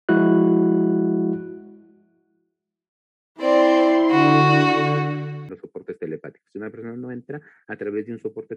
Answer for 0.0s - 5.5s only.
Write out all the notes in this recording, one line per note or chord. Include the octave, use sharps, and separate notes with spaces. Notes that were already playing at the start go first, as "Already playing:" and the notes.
F3 G#3 E4 F#4 F#6
C4 E4 D5 C6
D3 F#4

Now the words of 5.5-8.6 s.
los soportes telepáticos. Si una persona no entra a través de un soporte